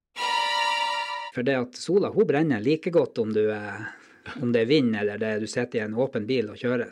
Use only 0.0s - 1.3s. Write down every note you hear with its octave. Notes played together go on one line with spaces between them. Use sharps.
D5 A#5 B5 F6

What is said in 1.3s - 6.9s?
For det at sola hun brenner like godt om, du er, om det er vind eller det, du sitter i en åpen bil og kjører.